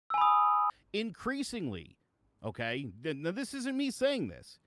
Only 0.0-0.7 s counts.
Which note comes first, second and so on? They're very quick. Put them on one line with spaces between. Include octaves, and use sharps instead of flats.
E6 G#5 B5 D#6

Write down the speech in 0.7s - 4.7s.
increasingly okay now this isn't me saying this